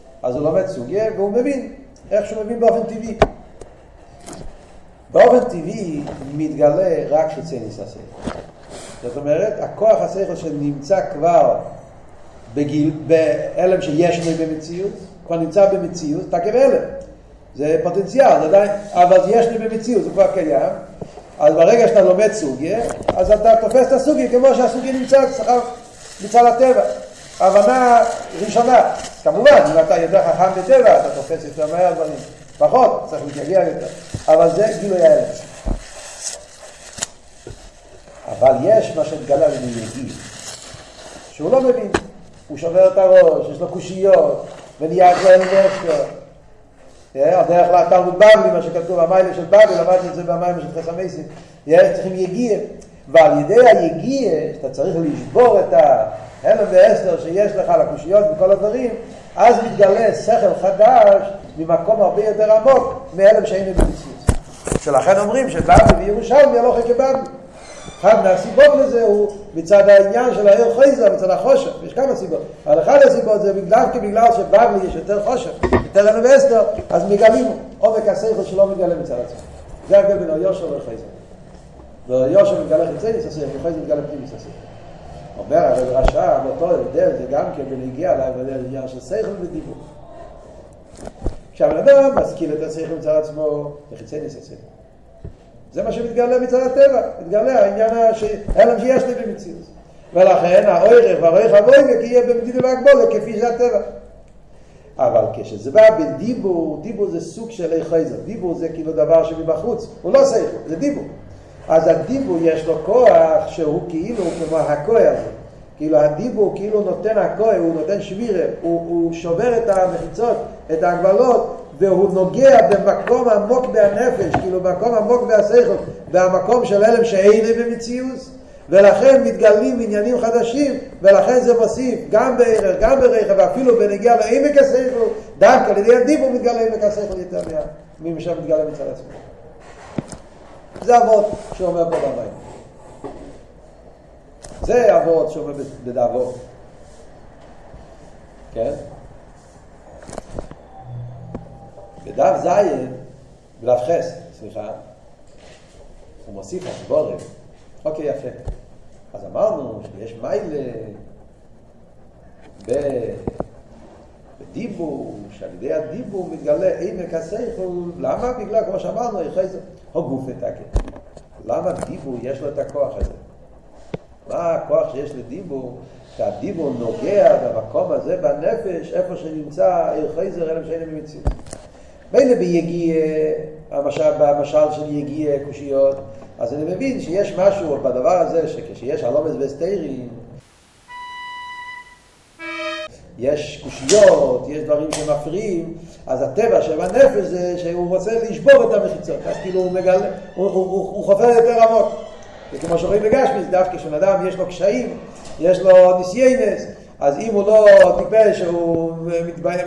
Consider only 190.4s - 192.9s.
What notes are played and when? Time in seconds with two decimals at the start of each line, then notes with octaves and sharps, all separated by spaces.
190.90 B5
192.39 E4 D#5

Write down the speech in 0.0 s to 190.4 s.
אז הוא לומד סוגיה והוא מבין, איך שהוא מבין באופן טבעי. באופן טבעי מתגלה רק חיצי ניס השכל. זאת אומרת, הכוח השכל שנמצא כבר בגיל, בהלם שיש לנו במציאות, כבר נמצא במציאות, אתה כבהלם. זה פוטנציאל, זה עדיין, אבל יש לי במציאות, זה כבר קיים. אז ברגע שאתה לומד סוגיה, אז אתה תופס את הסוגיה כמו שהסוגיה נמצא אצלך מצד הטבע. הבנה ראשונה. כמובן, אם אתה יותר חכם בטבע, אתה תופס יותר מהר דברים. פחות, צריך להתייגע יותר. אבל זה גילוי האלף. אבל יש מה שמתגלה לנו יגיע, שהוא לא מבין. הוא שובר את הראש, יש לו קושיות, ונהיה כהן נפשו. הדרך לתלמוד בבלי, מה שכתוב במיילה של בבלי, למדתי את זה במיילה של חסר מייסים. צריכים יגיע. ועל ידי היגיע, שאתה צריך לשבור את ההלם והסתר שיש לך לקושיות וכל הדברים, אז מתגלה שכל חדש ממקום הרבה יותר עמוק מהלם שאין במציאות. שלכן אומרים שבבלי וירושלמי הלוך כבבלי. אחד מהסיבות לזה הוא מצד העניין של העיר חייזר, מצד החושך, יש כמה סיבות, אבל אחת הסיבות זה דווקא בגלל שבבלי יש יותר חושך, יותר אלו ואסתר, אז מגלים עומק השכל שלא מגלה מצד עצמו. זה ההבדל בין היושר לחייזר. ויושר מתגלה חיצייניס השכל, וחייזר מתגלה פנימיס השכל. אומר הרב רשע, באותו הבדל זה גם כן בנגיע לעניין של שכל ודיבור. כשהבן אדם משכיל את השכל מצד עצמו, לחיצייניס השכל. זה מה שמתגלה מצד הטבע, מתגלה העניין ההלם שיש לי במציאות. ולכן האוירך והאוירך הבויגק יהיה במדידה והגבולה כפי זה הטבע. אבל כשזה בא בדיבור, דיבור זה סוג של אי חייזר, דיבור זה כאילו דבר שמבחוץ, הוא לא סייכו, זה דיבור. אז הדיבור יש לו כוח שהוא כאילו כמו הכוח הזה. כאילו הדיבור כאילו נותן הכוח, הוא נותן שבירה, הוא, הוא שובר את המחיצות, את ההגבלות, והוא נוגע במקום עמוק בהנפש, כאילו במקום עמוק בהשכל, במקום של הלם שאין במציאות, ולכן מתגלים עניינים חדשים, ולכן זה מוסיף גם בערך, גם ברכב, ואפילו בנגיע לעמק השכל, דווקא על ידי הדיבור מתגלה עמק השכל יותר ממי שמתגלה מצד עצמו. זה אבות שאומר פה במים. זה אבות שאומר בדאבות. כן? בדף זין, בדף חס, סליחה, הוא מוסיף הסבורת. אוקיי, יפה. אז אמרנו שיש מיילה בדיבור, שעל ידי הדיבור מתגלה עמק השכל, למה? בגלל, כמו שאמרנו, הוא גוף ותקן. למה דיבור יש לו את הכוח הזה? מה הכוח שיש לדיבור? שהדיבור נוגע במקום הזה בנפש, איפה שנמצא עיר חייזר, אלם שאין במציאות. מילא ביגיע, במשל של יגיע קושיות, אז אני מבין שיש משהו בדבר הזה, שכשיש הלומס וסטיירים,